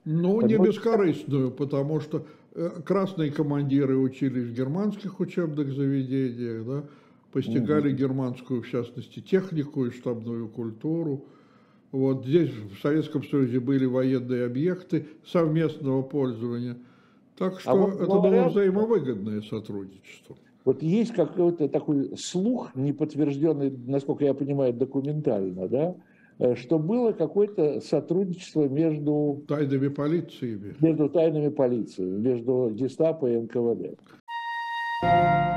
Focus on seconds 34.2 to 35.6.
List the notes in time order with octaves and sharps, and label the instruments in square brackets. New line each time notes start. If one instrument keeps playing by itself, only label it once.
[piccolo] A#5
[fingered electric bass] A1 D3 [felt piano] F3 [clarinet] F5